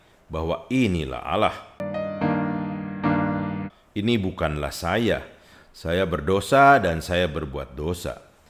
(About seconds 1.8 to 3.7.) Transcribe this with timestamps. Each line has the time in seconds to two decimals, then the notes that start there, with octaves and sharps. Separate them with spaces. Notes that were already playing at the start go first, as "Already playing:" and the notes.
Already playing: G2 D#3 A#3 D4 D5
1.94 D#5
2.21 G2 D#3 A#3 D4
3.03 G2 D#3 A#3 D4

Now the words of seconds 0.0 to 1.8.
bahwa inilah Allah,